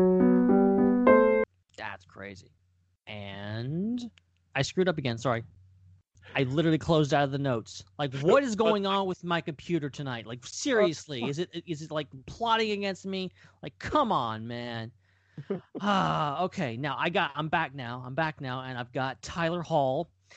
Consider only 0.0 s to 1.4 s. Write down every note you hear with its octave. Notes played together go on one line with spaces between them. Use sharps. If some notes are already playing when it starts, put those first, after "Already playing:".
Already playing: F#3
B3
G3
B3
A3 C5